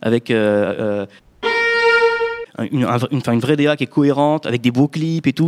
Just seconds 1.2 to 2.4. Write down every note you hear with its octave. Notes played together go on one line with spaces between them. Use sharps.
A#4